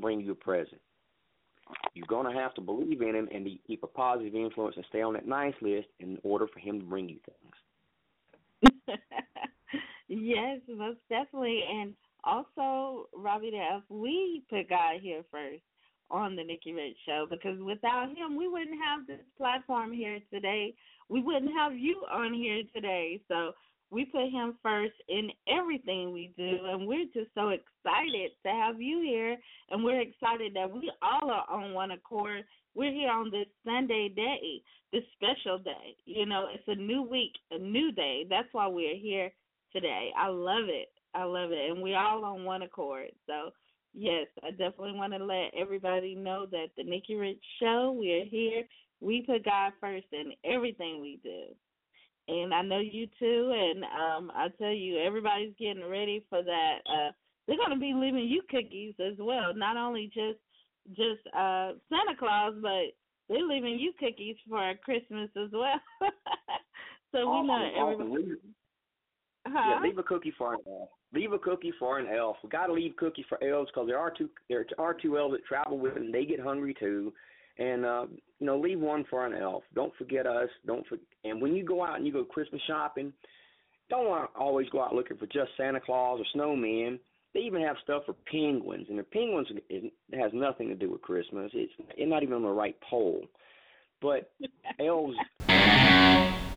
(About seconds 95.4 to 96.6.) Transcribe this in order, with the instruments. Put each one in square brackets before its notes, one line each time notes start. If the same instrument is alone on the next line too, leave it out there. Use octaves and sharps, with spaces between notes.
[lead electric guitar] F#2
G2
G#2
C3
F#2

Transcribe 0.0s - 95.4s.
to bring you a present? You're going to have to believe in him and keep a positive influence and stay on that nice list in order for him to bring you things. yes, most definitely. And also, Robby the Elf, we put God here first on the Nikki Rich Show because without him, we wouldn't have this platform here today. We wouldn't have you on here today. So we put him first in everything we do, and we're just so excited to have you here. And we're excited that we all are on one accord. We're here on this Sunday day, this special day. You know, it's a new week, a new day. That's why we're here today. I love it. I love it. And we're all on one accord. So, yes, I definitely want to let everybody know that the Nikki Rich Show, we're here. We put God first in everything we do. And I know you too. And um I tell you, everybody's getting ready for that. Uh they're gonna be leaving you cookies as well. Not only just just uh Santa Claus, but they're leaving you cookies for Christmas as well. so we know everybody. Leave- Huh? Yeah, leave a cookie for an elf. Leave a cookie for an elf. We got to leave cookies for elves because there are two there are two elves that travel with them. They get hungry too, and uh, you know, leave one for an elf. Don't forget us. Don't for, and when you go out and you go Christmas shopping, don't want to always go out looking for just Santa Claus or snowmen. They even have stuff for penguins, and the penguins is, has nothing to do with Christmas. It's it's not even on the right pole. But elves